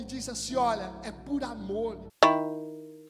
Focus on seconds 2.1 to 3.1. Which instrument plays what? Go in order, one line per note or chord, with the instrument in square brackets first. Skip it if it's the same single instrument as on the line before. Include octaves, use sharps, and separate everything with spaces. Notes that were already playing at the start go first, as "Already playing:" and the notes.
[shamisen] D#3 E4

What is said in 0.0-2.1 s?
e disse assim: Olha, é por amor.